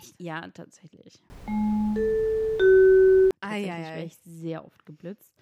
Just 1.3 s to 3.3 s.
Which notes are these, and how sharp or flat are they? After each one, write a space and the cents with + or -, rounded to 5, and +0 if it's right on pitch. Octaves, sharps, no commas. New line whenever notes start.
G#3 +35
A4 +0
F#4 +40